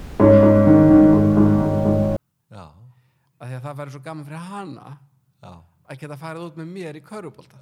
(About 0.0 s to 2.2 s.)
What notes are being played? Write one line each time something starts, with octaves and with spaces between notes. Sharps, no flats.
G#2 C#4
G#2
D#3
D#3
G#2
G#2
G#2
G#2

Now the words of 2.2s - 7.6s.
Já, að því að það væri svo gaman fyrir hana já, að geta farið út með mér í körfubolta.